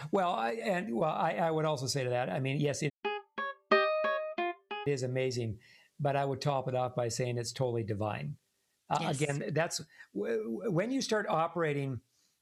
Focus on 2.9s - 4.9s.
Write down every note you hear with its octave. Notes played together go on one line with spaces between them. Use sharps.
G#4
C#5
G4 D#5
C#5
F4
G#4